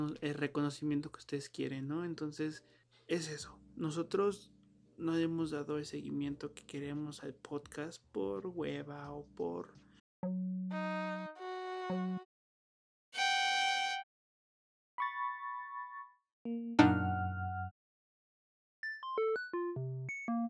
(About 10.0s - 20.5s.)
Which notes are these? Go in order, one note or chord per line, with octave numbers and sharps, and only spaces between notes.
F#3
D#4
F#4
F#3
F#5 G5
B5 C#6 A6
A#3
F#2 A#2 D4 D#4 F#5 F6
A6
C6
A4
F#6
F4
C3
C#7
A#3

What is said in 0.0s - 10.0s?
reconocimiento que ustedes quieren, ¿no? Entonces, es eso. Nosotros no hemos dado el seguimiento que queremos al podcast por hueva o por